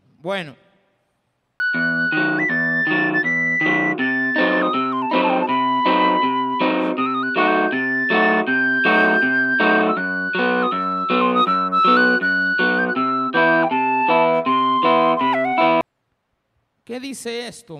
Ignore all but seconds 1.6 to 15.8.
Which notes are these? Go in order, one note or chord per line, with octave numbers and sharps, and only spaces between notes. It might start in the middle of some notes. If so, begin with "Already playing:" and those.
Already playing: F#6
E2
D#3 F#3
B6
E2 A6
D#3 F#3
A6
E2 B6
D#3 F#3
C3 A6
F#3 C4 D#4
D#6
C3 E6
C6
A5
F#3 C4 D#4 B5
A5
G5
A5
C3 B5
F#3 C4 D#4
C3
F#3 C4 D#4
C3 D#6
E6
D#6
F#6
F#3 A3 D#4 F#4 F#6
G6
C3 A6
F#3 A3 D#4 F#4
C3 G6
F#3 A3 D#4 F#4
C3
F#3 A3 D#4 F#4
E6
F#2 F#6
F#3 B3
D#6
F#2 E6
F#3 B3
C6
D#6
F#2 E6
E6
F#3 B3
F#6
F#2 F#6
F#3 B3
G6
F#6
C3 E6
E3 B3 E4 G6
G5
C3 A5
E3 B3 E4
C3 C6
E3 B3 E4
C6
C3 B5
E5
F#5
E3 B3 E4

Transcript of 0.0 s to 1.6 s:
Bueno,